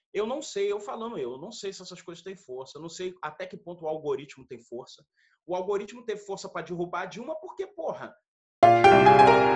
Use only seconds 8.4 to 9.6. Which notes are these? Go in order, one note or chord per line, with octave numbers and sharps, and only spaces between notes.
A#2 F4 F5
G4 G5
C2
G#4 G#5
C4 G#5
A#4 A#5